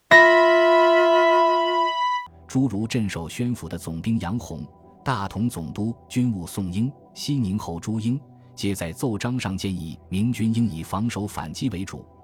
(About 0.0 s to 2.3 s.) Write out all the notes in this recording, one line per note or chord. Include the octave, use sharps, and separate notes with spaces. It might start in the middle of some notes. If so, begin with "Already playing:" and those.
F4 E5 B5 A#6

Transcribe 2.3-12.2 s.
诸如镇守宣府的总兵杨洪、大同总督军务宋英、西宁侯朱英，皆在奏章上建议明军应以防守反击为主。